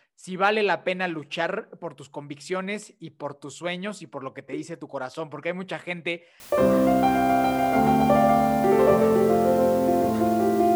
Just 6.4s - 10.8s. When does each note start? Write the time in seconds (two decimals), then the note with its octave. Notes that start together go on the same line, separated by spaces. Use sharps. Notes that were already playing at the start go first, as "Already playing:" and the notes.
6.52 D5
6.57 C2 C3 G3 C5
6.87 F5
7.03 G5
7.15 F5
7.29 F5
7.44 G5
7.58 F5
7.72 D2 C3 A3 F5
7.87 G5
8.00 G5
8.10 D5
8.15 F5
8.29 F5
8.64 G4
8.72 A4
8.79 C5
8.87 F2 C3 A3 D5
9.01 A4
9.15 G4
9.29 F4
9.45 C4
9.59 C4
9.88 F4
10.01 A2 A3 F4
10.20 F4
10.40 G4
10.59 F4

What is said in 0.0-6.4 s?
Si vale la pena luchar por tus convicciones y por tus sueños y por lo que te dice tu corazón, porque hay mucha gente